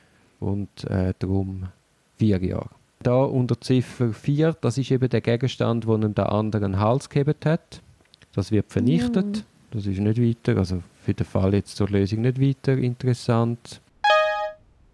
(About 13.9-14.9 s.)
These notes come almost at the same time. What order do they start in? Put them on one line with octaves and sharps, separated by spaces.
G#5 G#6 D#5